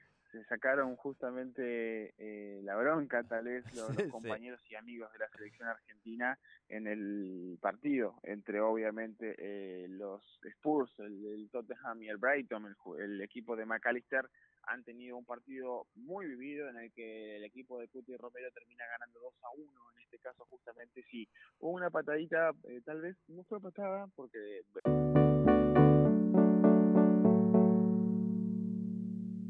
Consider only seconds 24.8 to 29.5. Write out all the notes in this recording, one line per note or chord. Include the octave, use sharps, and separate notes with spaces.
D2 D3 B3 F#4 D5
D2 D3 B3 F#4 D5
D2 D3 B3 F#4 D5
D2 D3 B3 F#4 D5
F#3 A3 D4
F#3 A3 D4
F#3 A3 D4
F#3 A3 D4
A2 F#3 A3
F#3 A3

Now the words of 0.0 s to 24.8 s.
se, sacaron justamente eh, la bronca, tal vez, los, compañeros y amigos de la selección argentina en el partido entre, obviamente, eh, los Spurs, el, Tottenham y el Brighton, el, el equipo de McAllister, han tenido un partido muy vivido en el que el equipo de Cuti Romero termina ganando 2 a 1, en este caso justamente sí, hubo una patadita, eh, tal vez no fue patada, porque